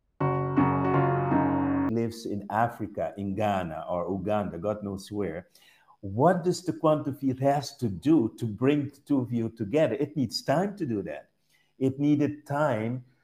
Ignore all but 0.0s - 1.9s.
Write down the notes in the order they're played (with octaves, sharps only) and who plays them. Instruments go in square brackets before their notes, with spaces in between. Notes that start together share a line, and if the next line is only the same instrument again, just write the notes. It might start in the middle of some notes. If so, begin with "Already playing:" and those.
[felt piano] F#1 F#4
F#2 C#3 F#4
F#4
F#1 F4
F#2 C#3 D#4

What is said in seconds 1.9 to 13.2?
lives in Africa, in Ghana or Uganda, God knows where, what does the quantum field has to do to bring the two of you together? It needs time to do that. It needed time